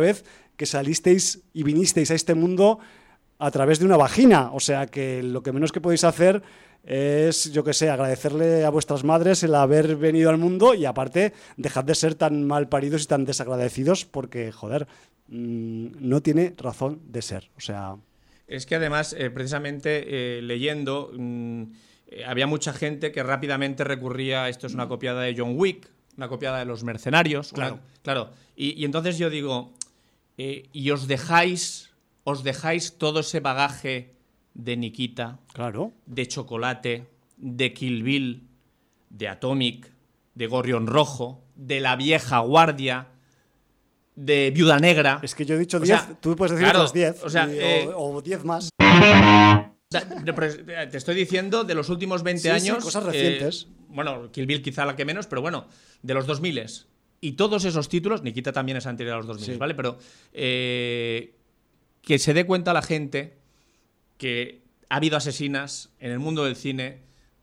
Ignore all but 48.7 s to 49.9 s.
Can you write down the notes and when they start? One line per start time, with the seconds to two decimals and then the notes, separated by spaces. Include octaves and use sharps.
48.80 G2
48.91 F3
49.01 G#3
49.11 G2
49.22 G#2